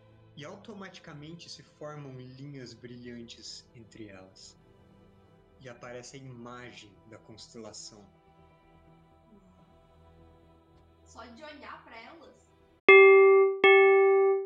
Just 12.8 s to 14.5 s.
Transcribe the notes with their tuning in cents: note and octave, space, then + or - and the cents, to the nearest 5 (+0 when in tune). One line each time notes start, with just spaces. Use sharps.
G4 -15
G4 -10